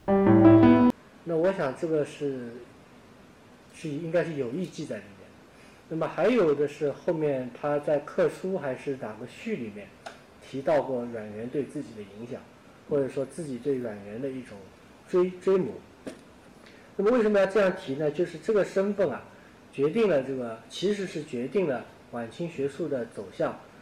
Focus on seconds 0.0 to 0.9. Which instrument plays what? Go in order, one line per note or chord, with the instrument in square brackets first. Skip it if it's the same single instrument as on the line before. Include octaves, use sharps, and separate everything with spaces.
[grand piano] G3
A2
E4
B3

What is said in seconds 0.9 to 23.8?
那我想这个是是应该是有意记在里面。那么还有的是后面他在课书还是哪个序里面提到过阮元对自己的影响，或者说自己对阮元的一种追追母。那么为什么要这样提呢？就是这个身份啊，决定了这个其实是决定了晚清学术的走向。